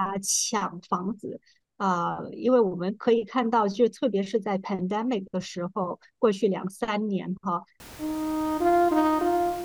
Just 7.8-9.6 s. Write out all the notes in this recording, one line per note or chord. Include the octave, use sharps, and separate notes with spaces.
D#4
F4
D#4
F4